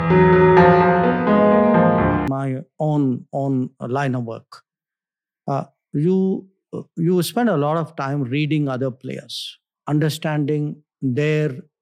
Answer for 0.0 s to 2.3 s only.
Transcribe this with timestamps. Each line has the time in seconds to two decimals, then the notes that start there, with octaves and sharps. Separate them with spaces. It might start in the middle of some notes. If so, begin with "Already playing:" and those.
Already playing: E2
0.10 F#3
0.33 F#3
0.57 F3
0.80 F3
1.04 B3
1.27 G#3
1.51 A#3
1.74 F3
1.98 D2